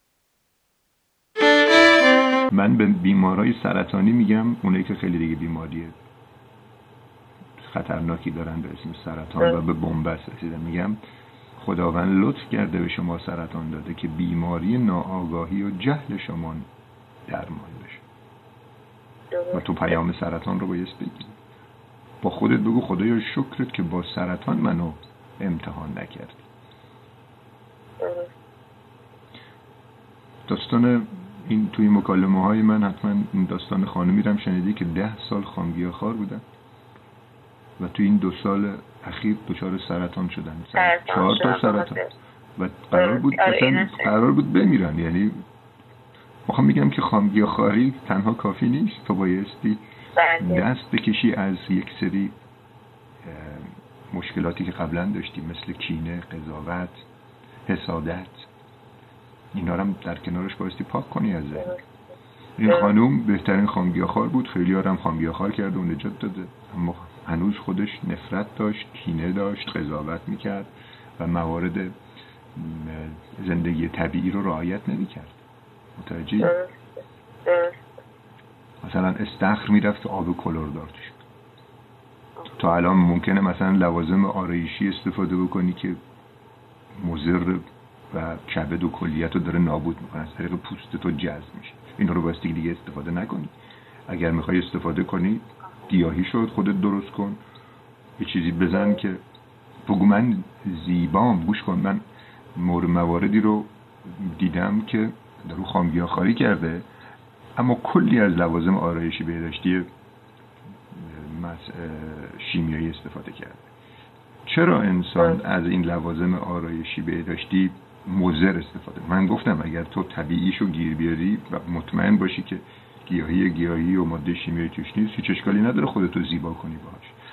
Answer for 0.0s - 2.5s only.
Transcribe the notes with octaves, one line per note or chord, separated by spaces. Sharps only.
D4 A4
E4 D5
C4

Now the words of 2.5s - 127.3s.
من به بیمارای سرطانی میگم اونایی که خیلی دیگه بیماری خطرناکی دارن به اسم سرطان و به بنبست رسیدن میگم خداوند لطف کرده به شما سرطان داده که بیماری ناآگاهی و جهل شما درمان بشه. و تو پیام سرطان رو باید بگی. با خودت بگو خدایا شکرت که با سرطان منو امتحان نکردی. داستان این توی مکالمه های من حتما این داستان خانمی رم شنیدی که ده سال خانگی خار بودن. و توی این دو سال اخیر دچار سرطان شدن. چهار تا سرطان. و قرار بود آره، قرار بود بمیرن. یعنی می‌خوام میگم که خانگی خاری تنها کافی نیست. تو بایستی بله. دست بکشی از یک سری مشکلاتی که قبلا داشتیم مثل کینه قضاوت حسادت. اینا هم در کنارش بایستی پاک کنی از ذهن این خانوم بهترین خانگیاخوار بود. خیلی هم خانگیاخوار کرده و نجات داده. اما هنوز خودش نفرت داشت کینه داشت قضاوت می‌کرد و موارد زندگی طبیعی رو رعایت نمی‌کرد. متوجه مثلا استخر می‌رفت آب کلوردار شد تا الان ممکنه مثلا لوازم آرایشی استفاده بکنی که مزر و کبد و کلیت رو داره نابود می‌کنه. از طریق پوست تو جذب میشه. اینا رو باستی دیگه استفاده نکنی. اگر می‌خوای استفاده کنی گیاهی شد خودت درست کن. یه چیزی بزن که بگو من زیبام. گوش کن. من مورد مواردی رو دیدم که در رو خام کرده. اما کلی از لوازم آرایشی بهداشتی شیمیایی استفاده کرده. چرا انسان از این لوازم آرایشی بهداشتی مزر استفاده. من گفتم اگر تو طبیعیشو گیر بیاری و مطمئن باشی که گیاهی گیاهی و ماده شیمیایی توش نیست هیچ اشکالی نداره خودتو زیبا کنی باش